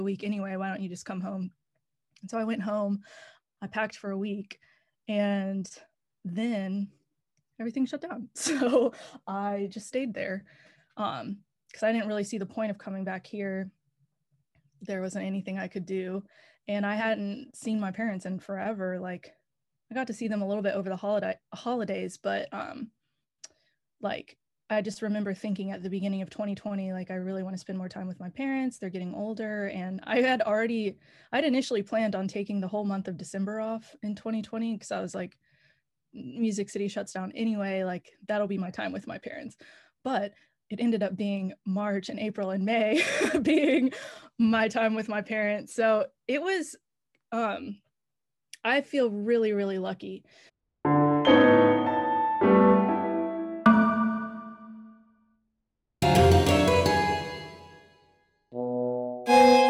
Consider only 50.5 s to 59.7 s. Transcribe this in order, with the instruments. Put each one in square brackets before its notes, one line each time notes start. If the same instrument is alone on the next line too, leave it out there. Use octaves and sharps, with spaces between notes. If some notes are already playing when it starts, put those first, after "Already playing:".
[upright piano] D3
A2 B3 D#4 C#5 A5 G7
A5
G3 A3 B3
E4
[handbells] A3 D6 F#6
[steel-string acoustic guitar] D2 F#3 F4 C5 G#5
F2 C3
D#4
D4 C#5 E5
B4
G#4
[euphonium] B2
[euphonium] B3 [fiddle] C5 G#5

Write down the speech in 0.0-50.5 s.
week anyway, why don't you just come home? And so I went home, I packed for a week, and then everything shut down. So I just stayed there because um, I didn't really see the point of coming back here. There wasn't anything I could do and I hadn't seen my parents in forever. Like I got to see them a little bit over the holiday holidays, but um like I just remember thinking at the beginning of 2020, like I really want to spend more time with my parents. They're getting older. And I had already, I'd initially planned on taking the whole month of December off in 2020 because I was like, Music City shuts down anyway. Like that'll be my time with my parents. But it ended up being March and April and May being my time with my parents. So it was, um, I feel really, really lucky